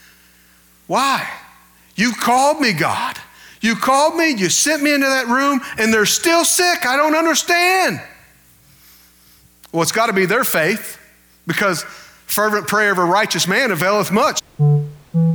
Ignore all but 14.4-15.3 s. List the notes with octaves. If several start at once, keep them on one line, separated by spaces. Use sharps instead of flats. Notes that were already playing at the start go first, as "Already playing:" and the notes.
D3
E3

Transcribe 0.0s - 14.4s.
Why? You called me, God. You called me, you sent me into that room, and they're still sick. I don't understand. Well, it's got to be their faith because fervent prayer of a righteous man availeth much.